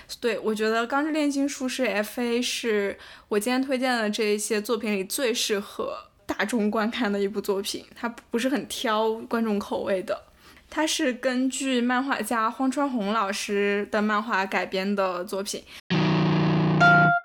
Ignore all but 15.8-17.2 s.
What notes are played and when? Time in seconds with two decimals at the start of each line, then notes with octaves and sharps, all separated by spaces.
15.91 D#3 F#3
16.81 F5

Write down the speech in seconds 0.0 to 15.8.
对我觉得《钢之炼金术师》F.A. 是我今天推荐的这一些作品里最适合大众观看的一部作品，它不是很挑观众口味的。它是根据漫画家荒川弘老师的漫画改编的作品。